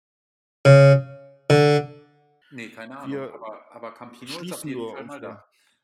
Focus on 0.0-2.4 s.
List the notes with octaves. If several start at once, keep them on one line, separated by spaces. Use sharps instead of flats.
C#3
D3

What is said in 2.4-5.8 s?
Nee, keine Ahnung, wir aber, aber Campino ist auf jeden Fall mal da.